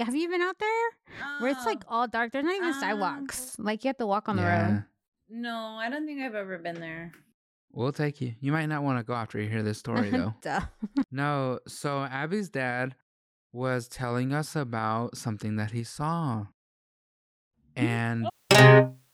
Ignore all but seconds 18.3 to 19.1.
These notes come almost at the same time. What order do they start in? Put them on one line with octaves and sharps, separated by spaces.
G3 G#3 C3